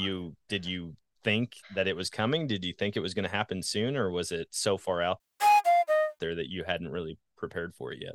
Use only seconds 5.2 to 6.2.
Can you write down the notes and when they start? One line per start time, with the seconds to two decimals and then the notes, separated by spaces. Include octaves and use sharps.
5.42 G#5
5.65 F5
5.88 D#5